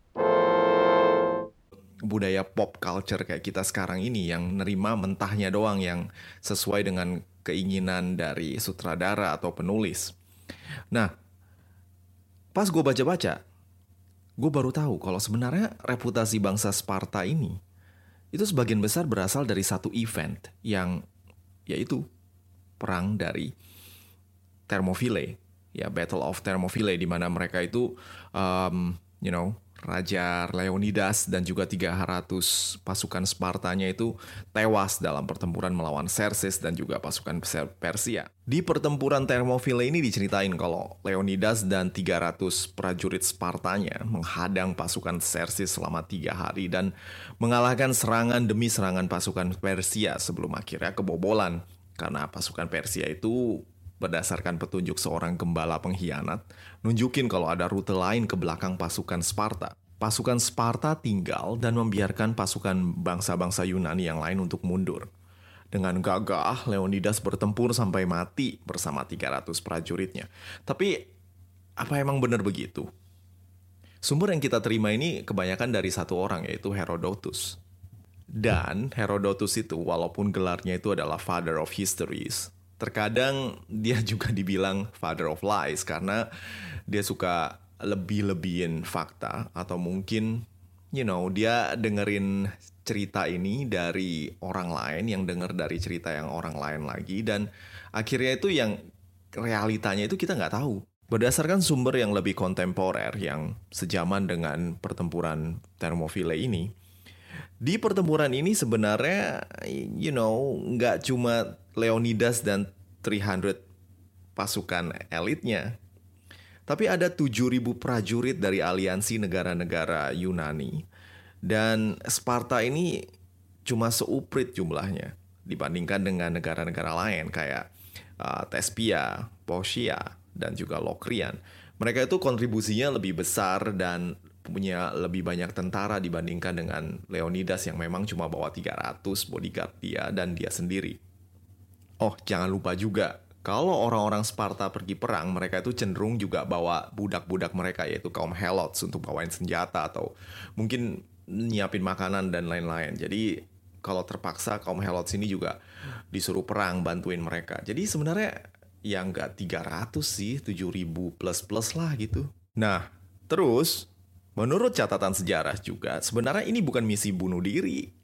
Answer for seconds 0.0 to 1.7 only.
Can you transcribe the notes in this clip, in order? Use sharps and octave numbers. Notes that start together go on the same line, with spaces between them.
E2 A2 F3 A4 A#4 C5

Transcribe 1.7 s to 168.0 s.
budaya pop culture kayak kita sekarang ini yang nerima mentahnya doang yang sesuai dengan keinginan dari sutradara atau penulis. Nah, Pas gue baca-baca, gue baru tahu kalau sebenarnya reputasi bangsa Sparta ini itu sebagian besar berasal dari satu event yang yaitu perang dari Thermopylae, ya Battle of Thermopylae di mana mereka itu um, you know Raja Leonidas dan juga 300 pasukan Spartanya itu tewas dalam pertempuran melawan Xerxes dan juga pasukan Persia. Di pertempuran Thermopylae ini diceritain kalau Leonidas dan 300 prajurit Spartanya menghadang pasukan Xerxes selama tiga hari dan mengalahkan serangan demi serangan pasukan Persia sebelum akhirnya kebobolan. Karena pasukan Persia itu berdasarkan petunjuk seorang gembala pengkhianat, nunjukin kalau ada rute lain ke belakang pasukan Sparta. Pasukan Sparta tinggal dan membiarkan pasukan bangsa-bangsa Yunani yang lain untuk mundur. Dengan gagah, Leonidas bertempur sampai mati bersama 300 prajuritnya. Tapi, apa emang benar begitu? Sumber yang kita terima ini kebanyakan dari satu orang, yaitu Herodotus. Dan Herodotus itu, walaupun gelarnya itu adalah Father of Histories, terkadang dia juga dibilang father of lies karena dia suka lebih-lebihin fakta atau mungkin you know dia dengerin cerita ini dari orang lain yang denger dari cerita yang orang lain lagi dan akhirnya itu yang realitanya itu kita nggak tahu. Berdasarkan sumber yang lebih kontemporer yang sejaman dengan pertempuran Thermopylae ini di pertempuran ini sebenarnya you know nggak cuma Leonidas dan 300 pasukan elitnya. Tapi ada 7.000 prajurit dari aliansi negara-negara Yunani. Dan Sparta ini cuma seuprit jumlahnya dibandingkan dengan negara-negara lain kayak uh, Tespia, Posia, dan juga Lokrian. Mereka itu kontribusinya lebih besar dan punya lebih banyak tentara dibandingkan dengan Leonidas yang memang cuma bawa 300 bodyguard dia dan dia sendiri. Oh, jangan lupa juga, kalau orang-orang Sparta pergi perang, mereka itu cenderung juga bawa budak-budak mereka, yaitu kaum Helots untuk bawain senjata atau mungkin nyiapin makanan dan lain-lain. Jadi kalau terpaksa kaum Helots ini juga disuruh perang bantuin mereka. Jadi sebenarnya ya nggak 300 sih, 7000 plus-plus lah gitu. Nah, terus menurut catatan sejarah juga, sebenarnya ini bukan misi bunuh diri.